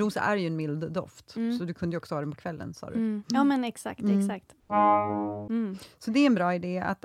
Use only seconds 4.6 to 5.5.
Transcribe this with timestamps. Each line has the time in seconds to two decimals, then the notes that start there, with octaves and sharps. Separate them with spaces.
4.71 G#2 G#3
5.05 G#2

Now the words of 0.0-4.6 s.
Rosa är ju en mild doft, så du kunde ju också ha den på kvällen, sa du. Mm. Ja, men exakt, exakt.